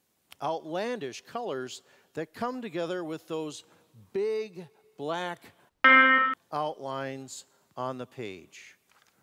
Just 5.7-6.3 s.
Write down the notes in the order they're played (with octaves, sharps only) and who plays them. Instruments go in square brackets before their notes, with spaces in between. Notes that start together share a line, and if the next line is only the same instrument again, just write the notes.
[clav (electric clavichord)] C4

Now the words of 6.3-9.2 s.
outlines on the page.